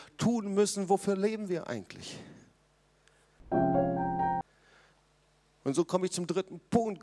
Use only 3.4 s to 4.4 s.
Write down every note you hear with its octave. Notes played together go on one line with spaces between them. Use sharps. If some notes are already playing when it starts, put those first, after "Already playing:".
C3 F3 G#3 C#4 E5 G5
C#5 F5
G5 A#5
G5 A#5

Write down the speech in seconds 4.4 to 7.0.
Und so komme ich zum dritten Punkt.